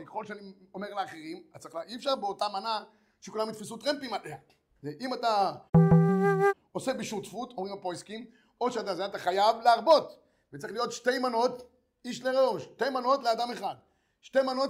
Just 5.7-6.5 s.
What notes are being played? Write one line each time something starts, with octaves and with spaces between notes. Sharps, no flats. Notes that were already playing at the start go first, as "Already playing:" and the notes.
E3 G4
E3
F#3
E3